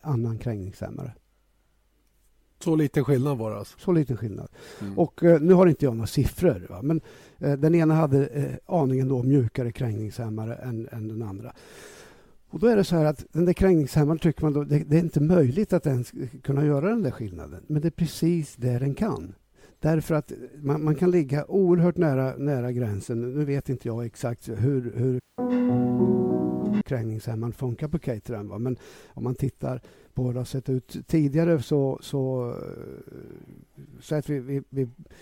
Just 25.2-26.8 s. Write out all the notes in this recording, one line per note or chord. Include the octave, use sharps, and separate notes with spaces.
B3
B2
F#3
D#4
G#3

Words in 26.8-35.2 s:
krängningshämmaren funkar på Caterham. Va? Men om man tittar på hur det har sett ut tidigare så, så, eh, så att vi, vi, vi,